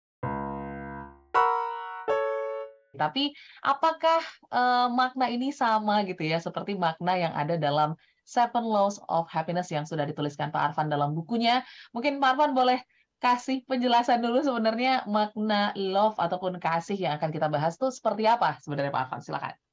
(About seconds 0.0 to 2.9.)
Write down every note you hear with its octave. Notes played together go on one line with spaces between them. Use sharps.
C#2
A#4 F#5 B5 C#6 E6 F#6
A4 C#5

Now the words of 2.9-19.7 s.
Tapi apakah uh, makna ini sama gitu ya seperti makna yang ada dalam Seven Laws of Happiness yang sudah dituliskan Pak Arfan dalam bukunya? Mungkin Pak Arfan boleh kasih penjelasan dulu sebenarnya makna love ataupun kasih yang akan kita bahas tuh seperti apa sebenarnya Pak Arfan? Silakan.